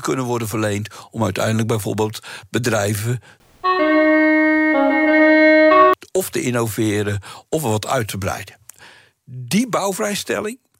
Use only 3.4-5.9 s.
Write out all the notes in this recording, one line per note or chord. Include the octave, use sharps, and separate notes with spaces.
F#4
D#4
C#4
D#4
D#4
F#4